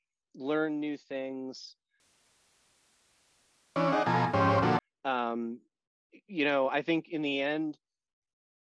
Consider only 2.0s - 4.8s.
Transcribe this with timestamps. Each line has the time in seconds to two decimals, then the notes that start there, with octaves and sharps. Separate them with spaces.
3.76 E3 C#4 D4
3.92 D4 D#4 G#4 F#5
4.06 B2 F3 A4 G#5 A#5
4.34 F2 G#2 C#4 G4 C5
4.63 A#2 D3 F3 F#4 A4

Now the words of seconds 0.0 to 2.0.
learn new things,